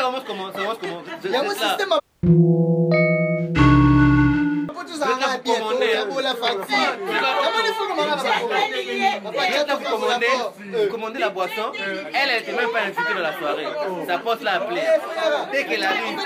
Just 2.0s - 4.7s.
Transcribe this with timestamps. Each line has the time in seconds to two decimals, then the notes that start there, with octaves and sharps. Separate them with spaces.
2.23 E3 F3
2.92 D#5 C#7
3.56 B1 C3 D4 D#4 C#6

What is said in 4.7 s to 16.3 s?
pote, ça va bientôt. Il y a beau la facture. Comment il faut que maman la boisson, elle, n'était même pas invitée dans la soirée. Sa pote l'a appelée. Dès qu'elle arrive,